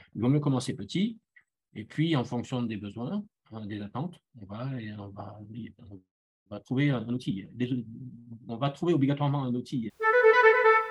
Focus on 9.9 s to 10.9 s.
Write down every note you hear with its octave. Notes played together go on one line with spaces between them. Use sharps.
A4
B4
A4
B4
A4
B4
A4